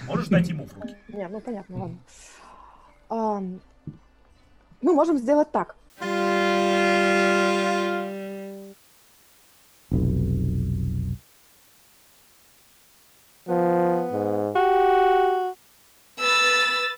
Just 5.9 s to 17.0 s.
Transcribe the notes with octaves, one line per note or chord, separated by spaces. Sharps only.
G3 F4
F1 B1
F3 B3
G#2
F#4 G4
B4 E6 A6